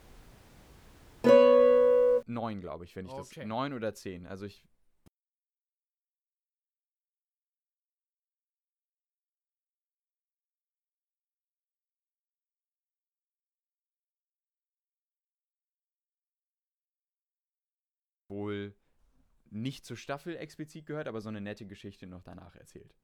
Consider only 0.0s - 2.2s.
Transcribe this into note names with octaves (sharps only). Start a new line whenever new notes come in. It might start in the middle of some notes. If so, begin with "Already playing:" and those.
B3 B4 C#5